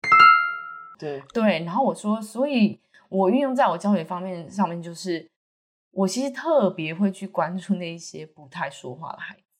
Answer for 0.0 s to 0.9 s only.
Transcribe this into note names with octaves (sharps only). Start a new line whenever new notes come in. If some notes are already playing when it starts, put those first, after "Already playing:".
C7
E6
F6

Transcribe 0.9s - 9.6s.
对对。然后我说，所以我运用在我教学方面上面，就是我其实特别会去关注那些不太说话的孩子